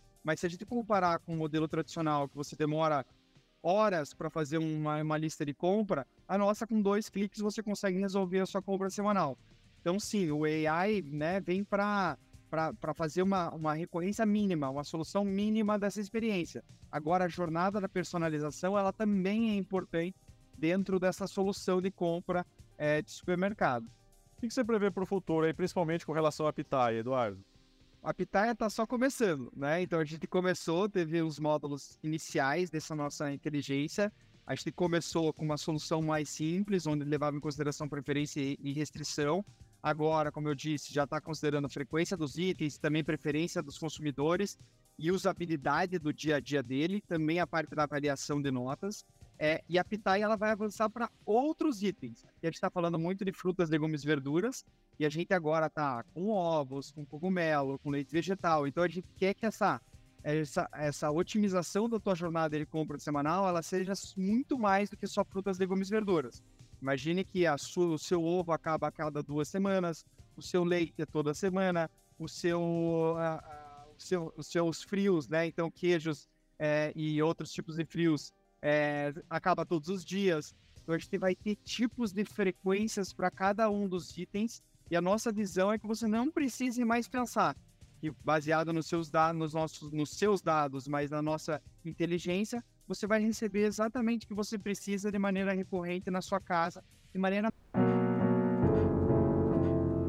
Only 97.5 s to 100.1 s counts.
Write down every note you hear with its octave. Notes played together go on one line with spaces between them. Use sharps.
B2 F#3 A#3
B2 F#3 A#3
F#1 F2 C#3 E3 A3
F#1 F2 C#3 E3 A3
F2 C3 E3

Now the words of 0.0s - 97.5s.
Mas se a gente comparar com o modelo tradicional, que você demora horas para fazer uma, uma lista de compra, a nossa, com dois cliques, você consegue resolver a sua compra semanal. Então, sim, o AI né, vem para para fazer uma, uma recorrência mínima, uma solução mínima dessa experiência. Agora, a jornada da personalização, ela também é importante dentro dessa solução de compra é, de supermercado. O que você prevê para o futuro, aí, principalmente com relação à Pitaia, Eduardo? a Pitaia está só começando, né? Então a gente começou, teve os módulos iniciais dessa nossa inteligência. A gente começou com uma solução mais simples, onde levava em consideração preferência e restrição. Agora, como eu disse, já está considerando a frequência dos itens, também preferência dos consumidores e usabilidade do dia a dia dele, também a parte da avaliação de notas. É, e a Pitaia ela vai avançar para outros itens. Aqui a gente está falando muito de frutas, legumes, verduras, e a gente agora está com ovos, com cogumelo, com leite vegetal. Então a gente quer que essa, essa, essa otimização da tua jornada de compra semanal ela seja muito mais do que só frutas, legumes e verduras. Imagine que sua, o seu ovo acaba a cada duas semanas, o seu leite é toda semana, o seu, a, a, o seu, os seus frios, né? Então queijos é, e outros tipos de frios é, acaba todos os dias. Então a gente vai ter tipos de frequências para cada um dos itens e a nossa visão é que você não precise mais pensar. E baseado nos seus dados, nos nossos, nos seus dados, mas na nossa inteligência, você vai receber exatamente o que você precisa de maneira recorrente na sua casa, de maneira